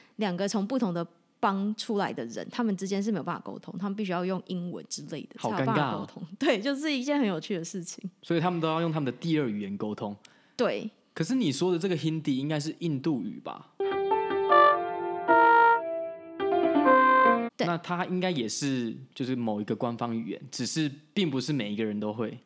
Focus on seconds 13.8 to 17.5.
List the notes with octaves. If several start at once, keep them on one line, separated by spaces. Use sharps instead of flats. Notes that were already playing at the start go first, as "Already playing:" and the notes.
Already playing: G4
G4
A4
G4
F4 D5
E4 A#4
G4
F4
E4
D4
C4 C5
A#3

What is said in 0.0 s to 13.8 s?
两个从不同的邦出来的人，他们之间是没有办法沟通，他们必须要用英文之类的才有办法沟通。对，就是一件很有趣的事情。所以他们都要用他们的第二语言沟通。对。可是你说的这个 Hindi 应该是印度语吧？